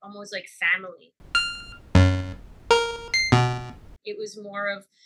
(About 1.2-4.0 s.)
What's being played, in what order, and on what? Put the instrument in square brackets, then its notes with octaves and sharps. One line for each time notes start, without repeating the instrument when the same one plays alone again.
[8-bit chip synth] F6
F#2
A#4
C7
B2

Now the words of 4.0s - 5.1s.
It was more of